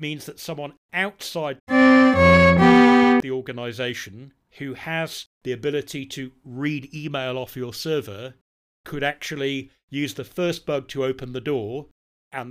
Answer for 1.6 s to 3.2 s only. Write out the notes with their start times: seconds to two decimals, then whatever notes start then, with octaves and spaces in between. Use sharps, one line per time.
1.71 C4 D5
2.17 F2 C#5
2.59 B3 G4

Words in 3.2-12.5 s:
the organization who has the ability to read email off your server could actually use the first bug to open the door and